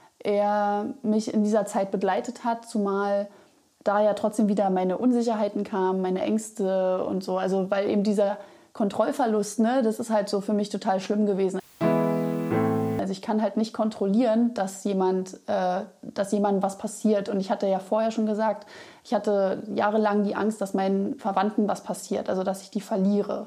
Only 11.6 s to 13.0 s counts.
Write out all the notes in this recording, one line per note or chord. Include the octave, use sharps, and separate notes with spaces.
E3 G#3 B3 E4
A2 E3 A3 C4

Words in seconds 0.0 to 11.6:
er mich in dieser Zeit begleitet hat, zumal da ja trotzdem wieder meine Unsicherheiten kamen, meine Ängste und so. Also weil eben dieser Kontrollverlust, ne, das ist halt so für mich total schlimm gewesen.